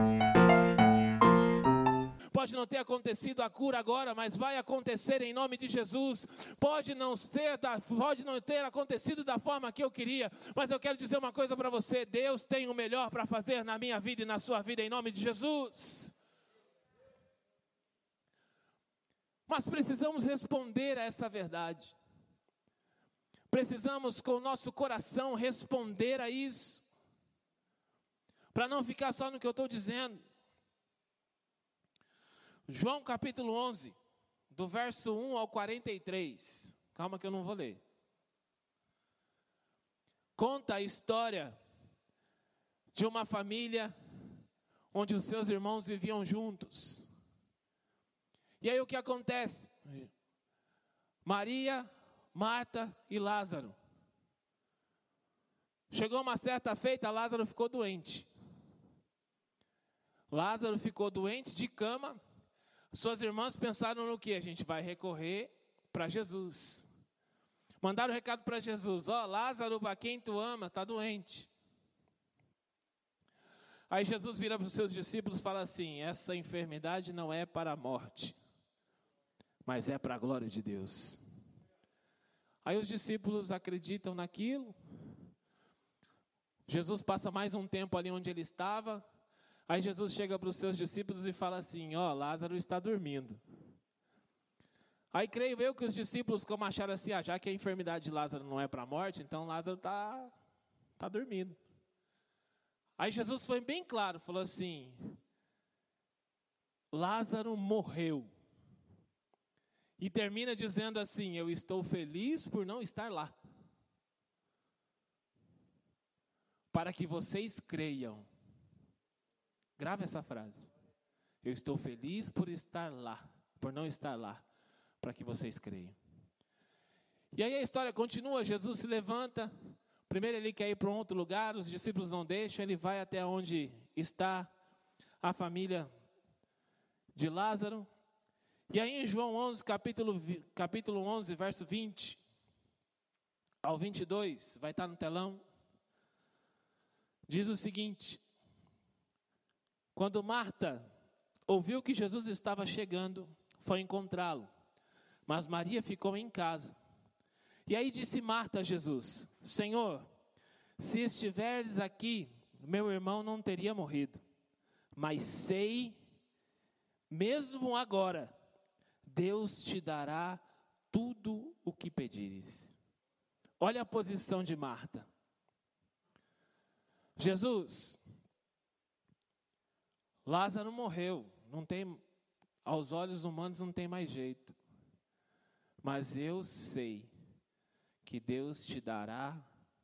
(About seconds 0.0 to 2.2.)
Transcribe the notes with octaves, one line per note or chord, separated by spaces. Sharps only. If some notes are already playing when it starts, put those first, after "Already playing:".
Already playing: A2
F#5
F3 A#3
F5
A2 F#5
F3 A#3 C6
C3 A#5
A5